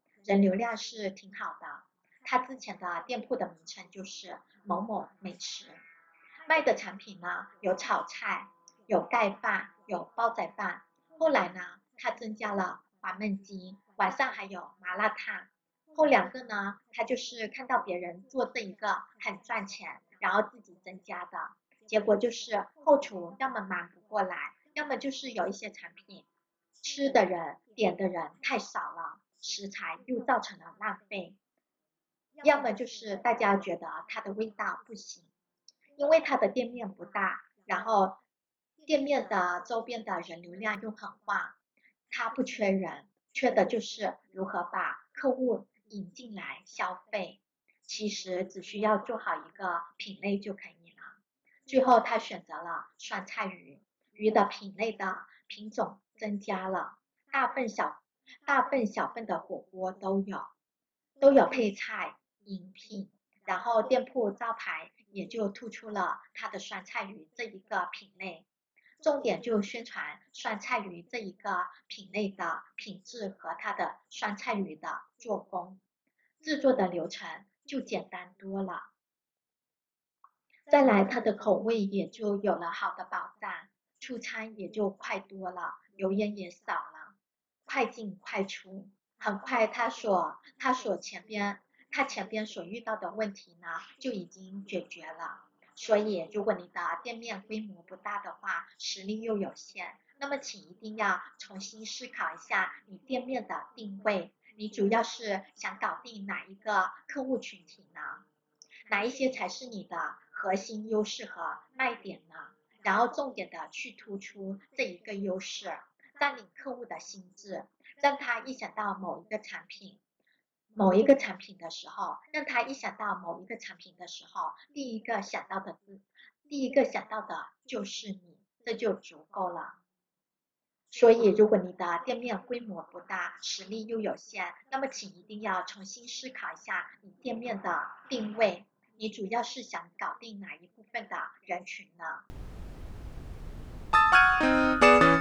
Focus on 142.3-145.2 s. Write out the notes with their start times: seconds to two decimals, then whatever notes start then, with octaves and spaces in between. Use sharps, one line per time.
143.93 A5 D#6 E6 A6
144.12 F#5 C#6 F6 F#6 G#6 D#7
144.40 C4 D#4
144.81 B3 G#4 D5 D#6 C#7 E7
145.01 E3 C#4 D#6 A6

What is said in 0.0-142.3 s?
人流量是挺好的。他之前的店铺的名称就是某某美食，卖的产品呢有炒菜、有盖饭、有煲仔饭。后来呢，他增加了黄焖鸡，晚上还有麻辣烫。后两个呢，他就是看到别人做这一个很赚钱，然后自己增加的，结果就是后厨要么忙不过来。要么就是有一些产品吃的人点的人太少了，食材又造成了浪费；要么就是大家觉得它的味道不行，因为它的店面不大，然后店面的周边的人流量又很旺，它不缺人，缺的就是如何把客户引进来消费。其实只需要做好一个品类就可以了。最后他选择了酸菜鱼。鱼的品类的品种增加了，大份小大份小份的火锅都有，都有配菜饮品，然后店铺招牌也就突出了它的酸菜鱼这一个品类。重点就宣传酸菜鱼这一个品类的品质和它的酸菜鱼的做工，制作的流程就简单多了。再来，它的口味也就有了好的保障，出餐也就快多了，油烟也少了，快进快出，很快他所他所前边他前边所遇到的问题呢就已经解决了。所以，如果你的店面规模不大的话，实力又有限，那么请一定要重新思考一下你店面的定位，你主要是想搞定哪一个客户群体呢？哪一些才是你的核心优势和卖点呢？然后重点的去突出这一个优势，占领客户的心智，让他一想到某一个产品、某一个产品的时候，让他一想到某一个产品的时候，第一个想到的是，第一个想到的就是你，这就足够了。所以，如果你的店面规模不大，实力又有限，那么请一定要重新思考一下你店面的定位。你主要是想搞定哪一部分的人群呢？